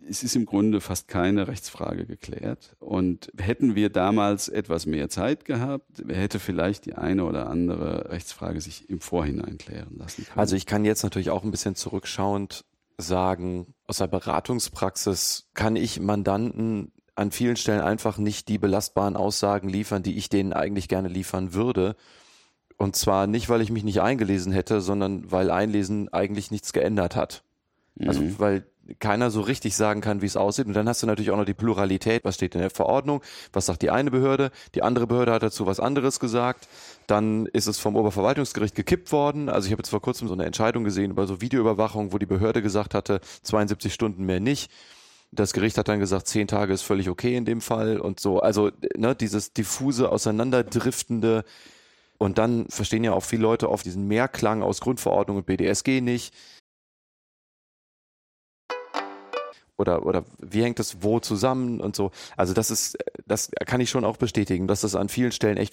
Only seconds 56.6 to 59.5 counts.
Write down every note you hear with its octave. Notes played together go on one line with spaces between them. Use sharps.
G#4 B4
G3 C#4 D4
B4 D5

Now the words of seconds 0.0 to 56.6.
Es ist im Grunde fast keine Rechtsfrage geklärt. Und hätten wir damals etwas mehr Zeit gehabt, hätte vielleicht die eine oder andere Rechtsfrage sich im Vorhinein klären lassen können. Also ich kann jetzt natürlich auch ein bisschen zurückschauend sagen, aus der Beratungspraxis kann ich Mandanten an vielen Stellen einfach nicht die belastbaren Aussagen liefern, die ich denen eigentlich gerne liefern würde. Und zwar nicht, weil ich mich nicht eingelesen hätte, sondern weil Einlesen eigentlich nichts geändert hat. Also weil keiner so richtig sagen kann, wie es aussieht. Und dann hast du natürlich auch noch die Pluralität. Was steht in der Verordnung? Was sagt die eine Behörde? Die andere Behörde hat dazu was anderes gesagt. Dann ist es vom Oberverwaltungsgericht gekippt worden. Also ich habe jetzt vor kurzem so eine Entscheidung gesehen über so Videoüberwachung, wo die Behörde gesagt hatte, 72 Stunden mehr nicht. Das Gericht hat dann gesagt, zehn Tage ist völlig okay in dem Fall und so. Also ne, dieses diffuse, auseinanderdriftende, und dann verstehen ja auch viele Leute oft diesen Mehrklang aus Grundverordnung und BDSG nicht.